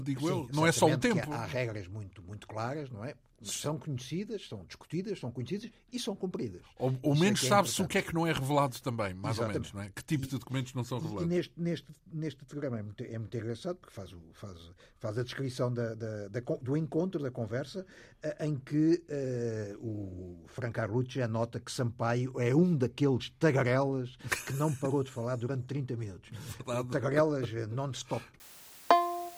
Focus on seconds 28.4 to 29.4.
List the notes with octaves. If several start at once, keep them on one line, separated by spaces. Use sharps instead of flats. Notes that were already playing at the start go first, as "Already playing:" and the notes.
F4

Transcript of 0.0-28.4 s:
digo Sim, eu. Não é só o tempo. Há regras muito, muito claras, não é? São conhecidas, são discutidas, são conhecidas e são cumpridas. Ou, ou menos é sabe-se o que é que não é revelado também, mais Exatamente. ou menos, não é? Que tipo de documentos não são revelados? E neste, neste, neste programa é muito, é muito engraçado porque faz, o, faz, faz a descrição da, da, da, do encontro, da conversa, eh, em que uh, o Franco Carlucci anota que Sampaio é um daqueles tagarelas que não parou de falar durante 30 minutos. Verdade. Tagarelas eh, non-stop.